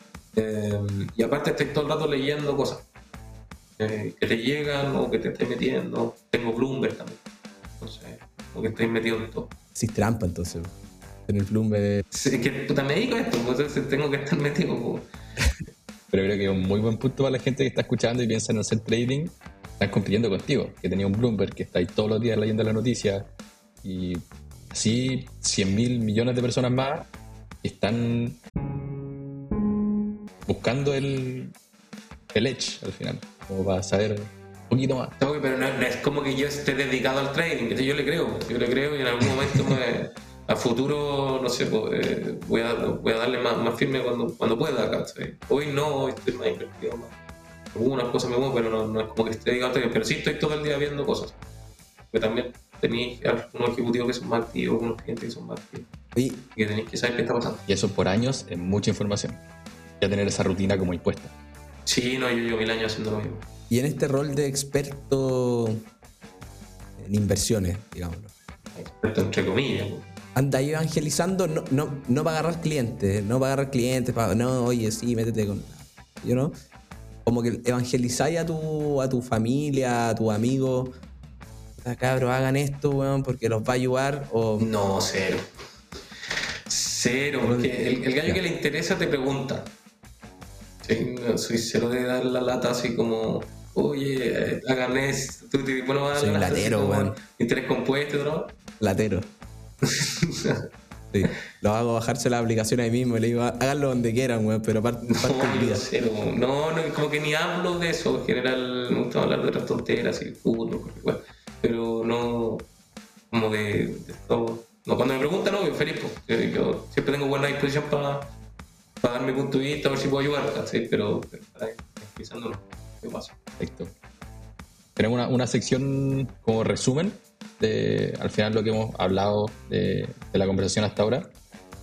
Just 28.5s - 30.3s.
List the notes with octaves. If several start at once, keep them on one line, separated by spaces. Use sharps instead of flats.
C#3
G#3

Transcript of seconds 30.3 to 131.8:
buscando el, el edge al final, como para saber un poquito más. No, pero no, no es como que yo esté dedicado al trading, yo le creo, yo le creo y en algún momento me- a futuro, no sé, pues, eh, voy, a, voy a darle más, más firme cuando, cuando pueda. ¿cachai? Hoy no, hoy estoy más invertido. Más. Algunas cosas me muevo, pero no, no es como que esté dedicado al trading, pero sí estoy todo el día viendo cosas. Que también tenéis unos ejecutivos que son más activos, unos clientes que son más activos. Y que tenéis que saber qué está pasando. Y eso por años es mucha información. Ya tener esa rutina como impuesta. Sí, no, yo llevo mil años haciendo lo mismo. y en este rol de experto en inversiones, digámoslo, Experto entre comillas. pues. anda evangelizando, no, no, no para agarrar clientes, no para agarrar clientes, para, no, oye, sí, métete con. You know? Como que evangelizáis a tu, a tu familia, a tus amigos. "Puta, Cabros, hagan esto, weón, porque los va a ayudar. O, No, cero. Cero, porque el, el gallo que le interesa te pregunta. Soy cero de dar la lata así como, oye, hagan esto. Tú te bueno, a dar la latero, weón. Interés compuesto, ¿no? latero. Sí, los hago bajarse la aplicación ahí mismo y le digo, háganlo donde quieran, weón, pero parte, parte No, cero. No, no, como que ni hablo de eso. En general, me gusta hablar de otras tonteras y fútbol, bueno, pero no como de, de todo. No, cuando me preguntan, no, yo feliz. pues. Yo, yo siempre tengo buena disposición para dar mi punto de vista, a ver si puedo ayudar, ¿cachai? Pero, pero para no. ¿Qué pasa? Perfecto. Tenemos una, una sección como resumen de al final lo que hemos hablado de, de la conversación hasta ahora.